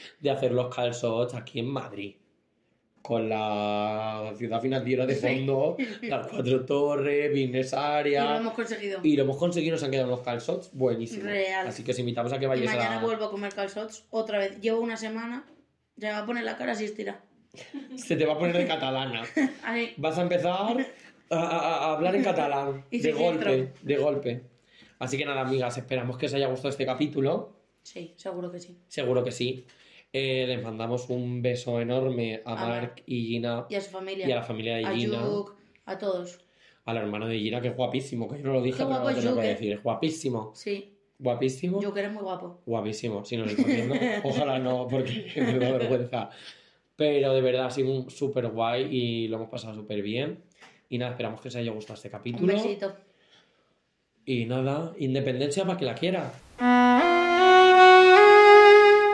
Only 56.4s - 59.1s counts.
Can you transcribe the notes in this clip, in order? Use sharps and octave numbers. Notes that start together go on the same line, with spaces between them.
B3
F4
F#4
F#4
G#4